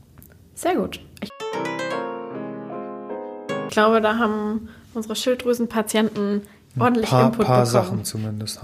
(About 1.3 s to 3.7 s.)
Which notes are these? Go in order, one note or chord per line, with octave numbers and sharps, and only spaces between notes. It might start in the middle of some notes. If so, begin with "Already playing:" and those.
Already playing: C#5
A4
C3 E3 G3 C4 A#4
B4
C5
A3 C4 F4 A#4 C#5
C3 E3 G#3
G#3 C4 F4
B3 D#4 G#4 C5
C3 D#3 G#3 B3 C#5